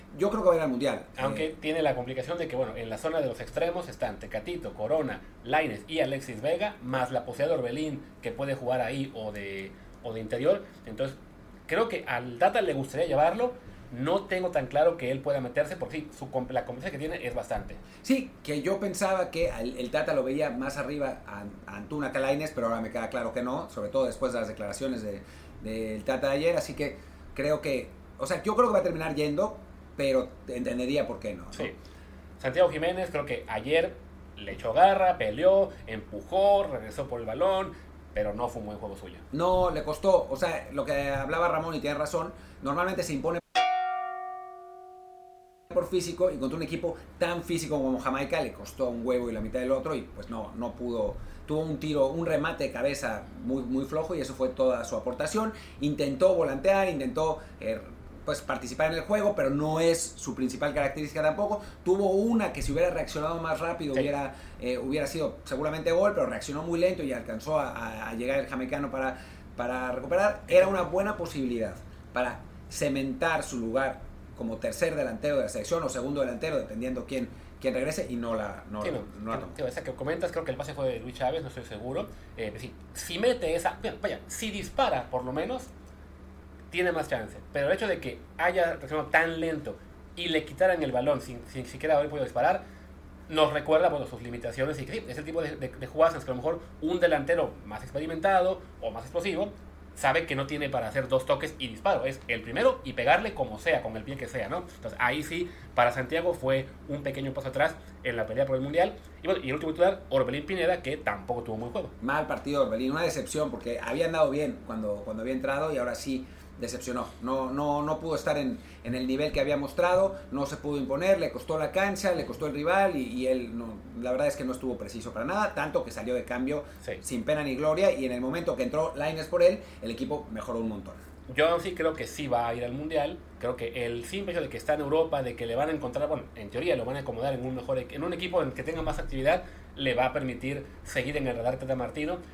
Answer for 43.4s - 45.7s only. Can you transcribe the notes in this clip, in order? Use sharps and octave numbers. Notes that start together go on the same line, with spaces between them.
F#4 F5 D6